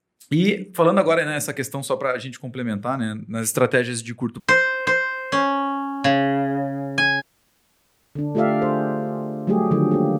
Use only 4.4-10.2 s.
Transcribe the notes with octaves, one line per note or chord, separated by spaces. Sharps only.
C5
C5
C#4
C#3
G#5
D3 D4
A3 F4 G4 D5 E5 F5
G#4 C5
F#3 G3 A3 G4 G#4
D3 D#3 F3 F#3
A#3 G4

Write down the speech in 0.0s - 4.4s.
E falando agora nessa questão, só para a gente complementar, né, nas estratégias de curto